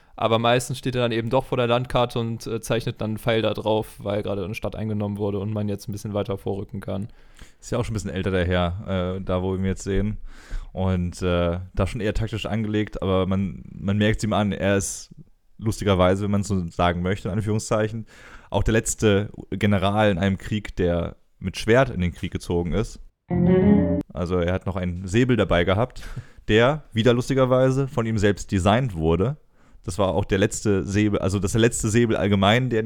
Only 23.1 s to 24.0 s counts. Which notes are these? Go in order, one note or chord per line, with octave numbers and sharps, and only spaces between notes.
F1 F3
F#3
F2 C#3 G#3
D4